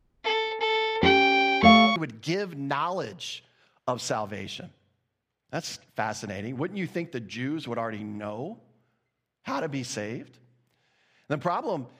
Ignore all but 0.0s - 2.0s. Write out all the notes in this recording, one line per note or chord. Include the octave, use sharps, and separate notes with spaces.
A4
A4
C#4 G4 G5
A3 C#5 F5 C#6